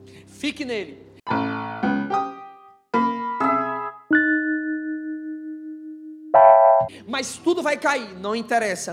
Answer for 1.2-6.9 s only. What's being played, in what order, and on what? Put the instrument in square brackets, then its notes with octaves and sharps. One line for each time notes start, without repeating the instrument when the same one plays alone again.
[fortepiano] A1 A5 B5
C#2 B3
G4 G5 D#6
[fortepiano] A#3 [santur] B5
[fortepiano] C3 E6 [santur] G#4 E5
[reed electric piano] D#4 F#6 A6
C#5 E5 F5 G5 A5 B5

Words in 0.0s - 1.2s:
Fique nele